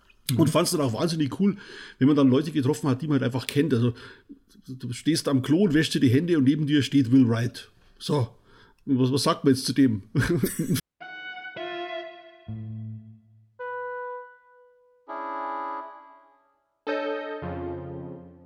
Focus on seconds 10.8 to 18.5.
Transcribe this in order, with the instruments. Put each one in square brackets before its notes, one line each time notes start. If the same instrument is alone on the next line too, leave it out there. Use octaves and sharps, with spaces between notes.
[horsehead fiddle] F#5
[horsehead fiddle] F4 [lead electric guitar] E5
[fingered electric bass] A2
[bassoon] B4
[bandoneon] C#4 D4 E4 G#4
[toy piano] D4 C#5 [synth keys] A4 D#5 G6
[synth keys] F2 C#3 F3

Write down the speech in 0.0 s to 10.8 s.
Und fand es dann auch wahnsinnig cool, wenn man dann Leute getroffen hat, die man halt einfach kennt. Also du stehst am Klo und wäschst dir die Hände und neben dir steht Will Wright. So. Was, was sagt man jetzt zu dem?